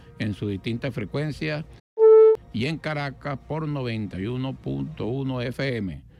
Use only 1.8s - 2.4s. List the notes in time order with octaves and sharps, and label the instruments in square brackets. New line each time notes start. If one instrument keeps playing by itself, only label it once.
[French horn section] A4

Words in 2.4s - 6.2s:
y en Caracas por 91.1 FM.